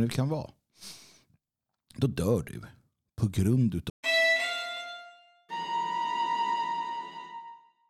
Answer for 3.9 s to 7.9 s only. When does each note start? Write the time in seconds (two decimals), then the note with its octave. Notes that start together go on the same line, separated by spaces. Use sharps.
4.04 E5
4.38 F5
5.50 A#5 B5